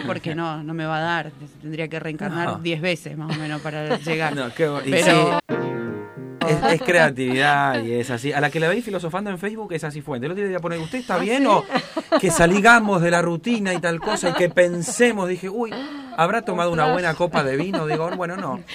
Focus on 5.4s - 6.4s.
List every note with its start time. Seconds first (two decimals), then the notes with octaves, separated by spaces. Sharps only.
5.49 C3 F3 A#3 D#4
5.61 C3
5.75 A#2
5.87 G#2
6.16 C3